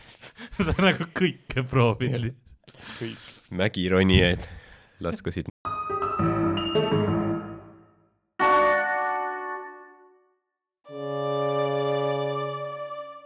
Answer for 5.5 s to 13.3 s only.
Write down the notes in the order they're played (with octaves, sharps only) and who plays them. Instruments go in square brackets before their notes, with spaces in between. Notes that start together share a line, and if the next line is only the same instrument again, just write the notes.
[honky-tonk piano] D#6
G4
E6
A1
G2
F7
A3
G#2
A1
[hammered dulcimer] D4 F#4
[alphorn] C#3 [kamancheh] D5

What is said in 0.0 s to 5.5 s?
ta nagu kõike proovis. mägironijad laskasid